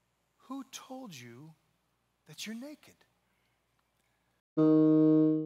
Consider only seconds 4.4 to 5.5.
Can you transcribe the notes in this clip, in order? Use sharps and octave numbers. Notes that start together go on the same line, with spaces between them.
D#3